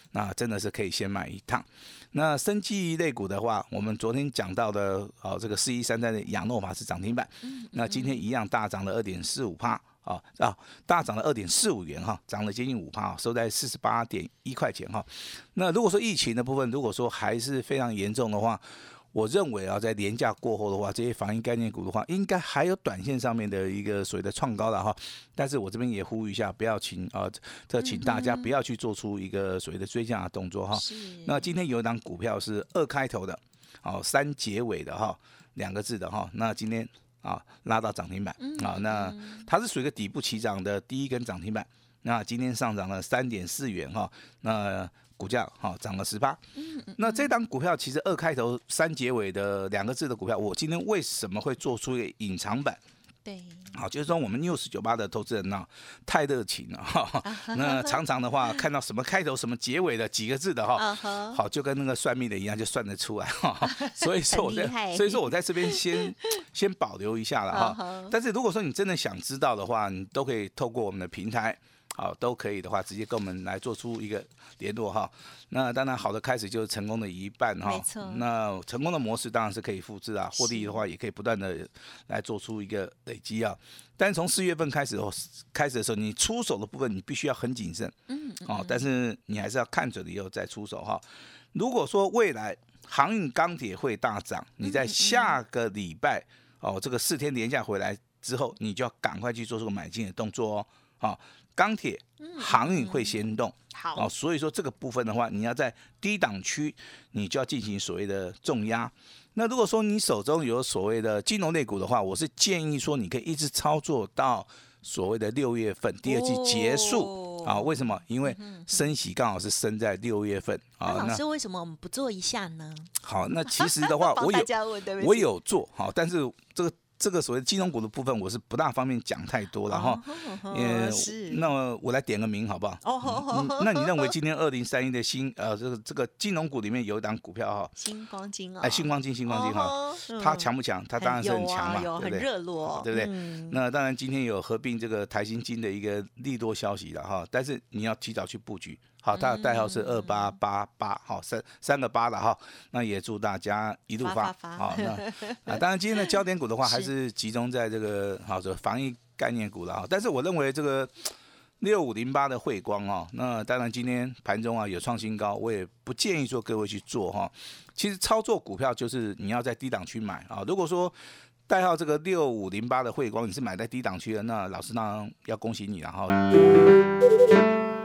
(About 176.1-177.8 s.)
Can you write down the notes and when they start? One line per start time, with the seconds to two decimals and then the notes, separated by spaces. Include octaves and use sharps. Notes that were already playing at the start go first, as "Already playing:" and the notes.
Already playing: G2
176.32 E3 G4
176.43 D3
176.55 E3
176.67 G3
177.01 B4
177.10 A4
177.18 B4
177.27 A4
177.31 G3
177.35 A3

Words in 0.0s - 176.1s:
那真的是可以先买一趟。那生技类股的话，我们昨天讲到的哦，这个四一三三的亚诺法是涨停板，那今天一样大涨了二点四五帕。啊啊，大涨了二点四五元哈，涨了接近五帕，收在四十八点一块钱哈。那如果说疫情的部分，如果说还是非常严重的话，我认为啊，在年假过后的话，这些防疫概念股的话，应该还有短线上面的一个所谓的创高的哈。但是我这边也呼吁一下，不要请啊，这请大家不要去做出一个所谓的追加的动作哈。那今天有一档股票是二开头的，哦，三结尾的哈，两个字的哈。那今天啊拉到涨停板啊，那它是属于一个底部起涨的第一根涨停板。那今天上涨了三点四元哈，那股价哈涨了十八。那这档股票其实二开头三结尾的两个字的股票，我今天为什么会做出一个隐藏版？对，好，就是说我们 news 酒吧的投资人呢、太热情了哈。那常常的话， 看到什么开头、什么结尾的几个字的哈，好，就跟那个算命的一样，就算得出来哈。所以说我在，所以说我在这边先先保留一下了嗯哈。但是如果说你真的想知道的话，你都可以透过我们的平台。好，都可以的话，直接跟我们来做出一个联络哈。那当然，好的开始就是成功的一半哈。没错那成功的模式当然是可以复制啊，获利的话也可以不断的来做出一个累积啊。但是从四月份开始哦，开始的时候，你出手的部分你必须要很谨慎。嗯，哦，但是你还是要看准了以后再出手哈。如果说未来航运钢铁会大涨，你在下个礼拜哦，这个四天连假回来之后，你就要赶快去做这个买进的动作哦。好，钢铁、航运会先动。好哦，，所以说这个部分的话，你要在低档区，你就要进行所谓的重压。那如果说你手中有所谓的金融类股的话，我是建议说你可以一直操作到所谓的六月份第二季结束。哦啊，为什么？因为升息刚好是升在六月份啊。那老师为什么我们不做一下呢？好，那其实的话， 我有我有做好，但是这个这个所谓金融股的部分，我是不大方便讲太多了哈。是那么我来点个名好不好？哦那你认为今天二零三一的新呃这个这个金融股里面有一档股票哈，星光金哦，哎，星光金星光金哈，哦它强不强？它当然是很强嘛，对不对？热络，对不对嗯那当然，今天有合并这个台新金的一个利多消息了哈，但是你要提早去布局。好，它的代号是二八八八，好三三个八了哈。那也祝大家一路发好，那啊，当然今天的焦点股的话，还是集中在这个好的防疫概念股了哈。但是我认为这个六五零八的汇光哦，那当然今天盘中啊有创新高，我也不建议说各位去做哈。其实操作股票就是你要在低档去买啊。如果说代号这个六五零八的汇光，你是买在低档区的，那老师当然要恭喜你了哈。